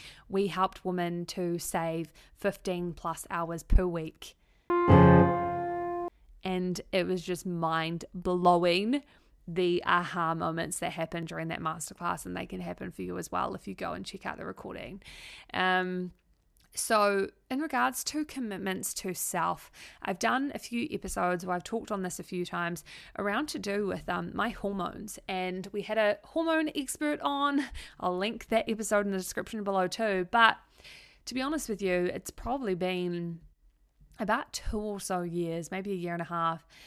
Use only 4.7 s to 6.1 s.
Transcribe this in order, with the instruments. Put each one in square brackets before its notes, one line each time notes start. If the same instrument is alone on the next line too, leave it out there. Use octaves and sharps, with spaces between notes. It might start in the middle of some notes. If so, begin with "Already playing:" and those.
Already playing: [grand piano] F4
[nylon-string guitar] F2 C#3 F3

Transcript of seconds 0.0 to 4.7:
We helped women to save 15 plus hours per week.